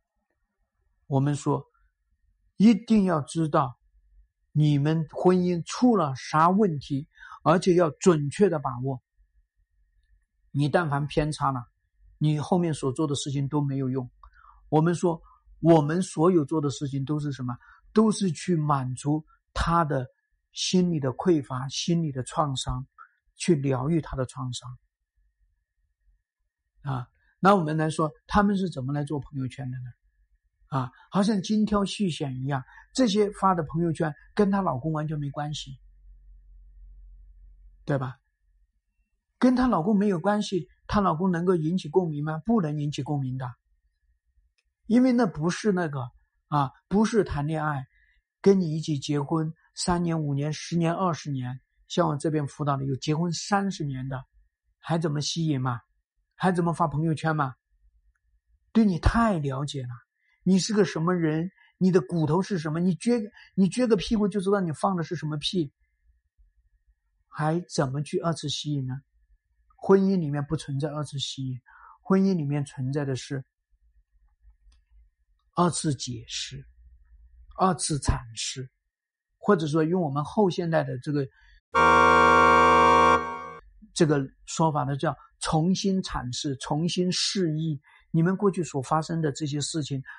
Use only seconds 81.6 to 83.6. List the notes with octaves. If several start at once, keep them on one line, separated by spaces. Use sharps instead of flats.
E2 A#4 C5 C#6 D6 F6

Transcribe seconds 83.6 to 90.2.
这个说法呢，叫重新阐释、重新释义。你们过去所发生的这些事情